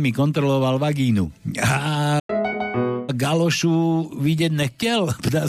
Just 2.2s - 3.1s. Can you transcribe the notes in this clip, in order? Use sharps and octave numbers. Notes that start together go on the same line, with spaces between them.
G#3 E5
F#5
G#3
F#5
B2